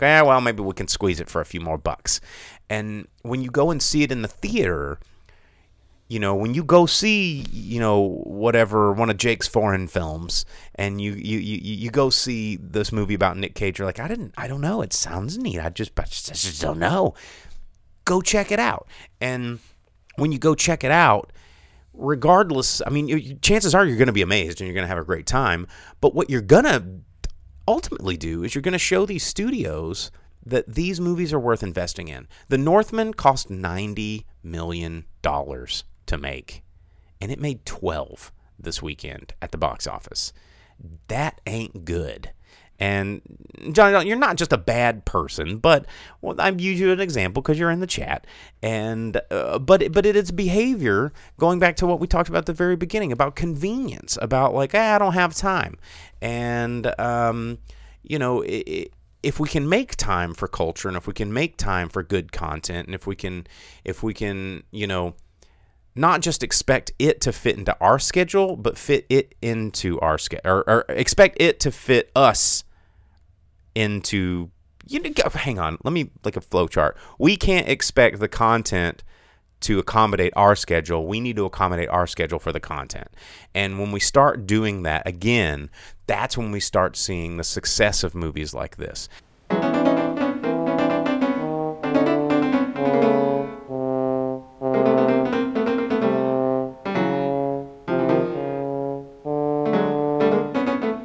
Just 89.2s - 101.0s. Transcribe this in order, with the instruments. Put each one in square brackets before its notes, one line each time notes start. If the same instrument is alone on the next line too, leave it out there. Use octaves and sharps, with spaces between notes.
[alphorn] E3 [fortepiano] F#3 G#3
[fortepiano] B3 C#4
C4 D4
C#4 D#4
C4 D4
D4
B3 C#4
[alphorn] E3 [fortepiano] A#3 C4
[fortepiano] B3 C#4
C4 D4
C4 D4
C4 D4
B3 C#4
[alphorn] D#3
[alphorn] D3 [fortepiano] C4 D4
[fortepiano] C#4 D#4
D4 E4
C4 D4
C4
B3 C#4
[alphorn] C#3 [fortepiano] C4
[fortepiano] B3
A#3
A3 B3
[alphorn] C3
C3
[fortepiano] G#3 A#3
A3 B3
A3 B3
A#3 C4
B3
A#3 C4
A3 B3
A#3 C4
A#3 C4
A3 B3
[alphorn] C3 [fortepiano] G3 A3
[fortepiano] G3
[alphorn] C#3 [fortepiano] E3 F#3
[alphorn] C3 [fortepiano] F3
[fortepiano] E3
D#3 F3
[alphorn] C#3
D3
[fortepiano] A3
F#3 G#3
G3 A3
G#3 A#3
B3 C#4
B3 C#4
A3 B3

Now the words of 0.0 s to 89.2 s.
eh, well, maybe we can squeeze it for a few more bucks. And when you go and see it in the theater, you know, when you go see, you know, whatever one of Jake's foreign films, and you you you, you go see this movie about Nick Cage, you're like, I didn't, I don't know. It sounds neat. I just, I just, I just don't know. Go check it out. And when you go check it out, regardless, I mean, chances are you're going to be amazed and you're going to have a great time. But what you're going to ultimately do is you're going to show these studios that these movies are worth investing in. The Northman cost 90 million dollars to make and it made 12 this weekend at the box office. That ain't good. And John, you're not just a bad person, but well, I'm using an example because you're in the chat. And uh, but but it is behavior going back to what we talked about at the very beginning about convenience, about like eh, I don't have time, and um, you know i i if we can make time for culture and if we can make time for good content and if we can if we can you know not just expect it to fit into our schedule, but fit it into our schedule, or, or expect it to fit us into. You know, hang on, let me like a flow chart. We can't expect the content to accommodate our schedule. We need to accommodate our schedule for the content. And when we start doing that again, that's when we start seeing the success of movies like this.